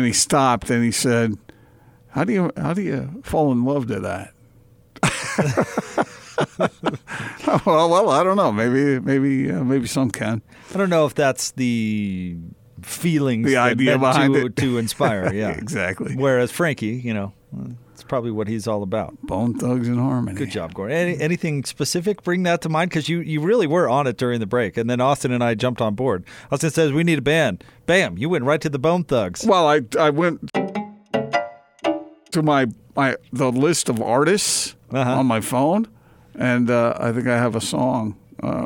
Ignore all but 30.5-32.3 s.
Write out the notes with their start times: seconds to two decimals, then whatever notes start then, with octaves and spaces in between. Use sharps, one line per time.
30.55 D3 F#3 G3 C4
30.75 G#3
31.14 C#3 A3 B3 C#4
31.33 C5 D5 F5 G#5 A#5 B5
31.85 D#4 E4 G#4 D5 F#5